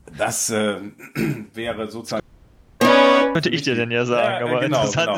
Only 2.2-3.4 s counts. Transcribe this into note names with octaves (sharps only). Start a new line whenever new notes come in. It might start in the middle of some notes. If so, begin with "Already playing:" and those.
B3 C#4 D#4 B4 C#5 D5